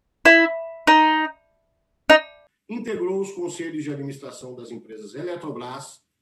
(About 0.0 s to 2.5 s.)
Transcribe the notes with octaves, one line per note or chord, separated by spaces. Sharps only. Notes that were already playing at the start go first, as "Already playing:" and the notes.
E4
D#4
D#4